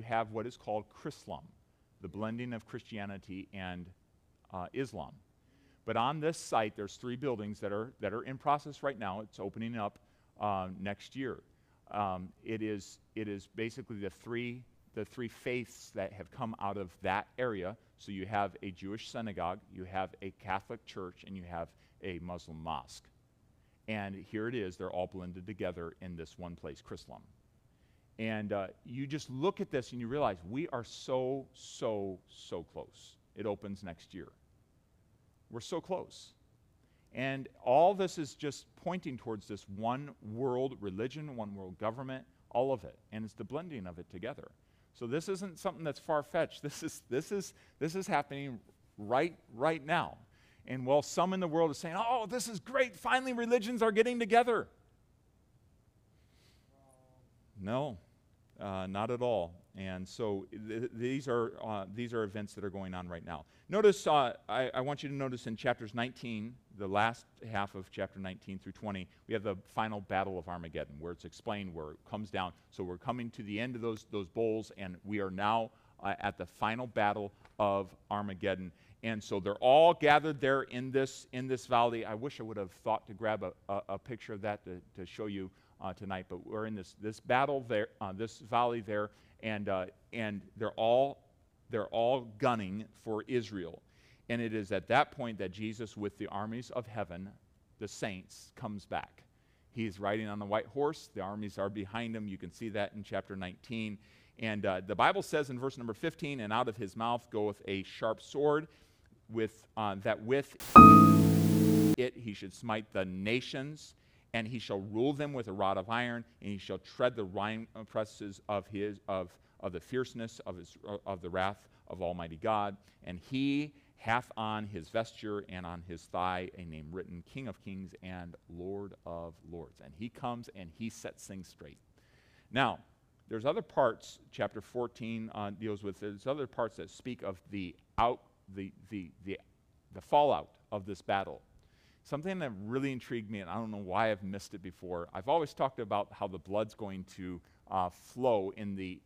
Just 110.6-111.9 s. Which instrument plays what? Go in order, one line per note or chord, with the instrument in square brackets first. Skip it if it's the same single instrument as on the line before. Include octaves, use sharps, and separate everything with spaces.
[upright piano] G#2 E3 A3 C#4 [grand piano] D#6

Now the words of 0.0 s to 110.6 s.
have what is called Chrislam, the blending of Christianity and uh, Islam. But on this site, there's three buildings that are, that are in process right now. It's opening up uh, next year. Um, it, is, it is basically the three, the three faiths that have come out of that area. So you have a Jewish synagogue, you have a Catholic church, and you have a Muslim mosque. And here it is, they're all blended together in this one place, Chrislam. And uh, you just look at this and you realize we are so, so, so close. It opens next year. We're so close. And all this is just pointing towards this one world religion, one world government, all of it. And it's the blending of it together. So this isn't something that's far fetched. This is, this, is, this is happening right, right now. And while some in the world are saying, oh, this is great, finally religions are getting together. No, uh, not at all. And so th- these, are, uh, these are events that are going on right now. Notice, uh, I, I, want you to notice in chapters 19, the last half of chapter 19 through 20, we have the final battle of Armageddon, where it's explained where it comes down. So we're coming to the end of those, those bowls, and we are now uh, at the final battle of Armageddon. And so they're all gathered there in this, in this valley. I wish I would have thought to grab a, a, a picture of that to, to show you uh, tonight, but we're in this, this battle there, uh, this valley there, and, uh, and they're, all, they're all gunning for Israel. And it is at that point that Jesus, with the armies of heaven, the saints, comes back. He's riding on the white horse. The armies are behind him. You can see that in chapter 19. And uh, the Bible says in verse number 15, and out of his mouth goeth a sharp sword, with, uh, that with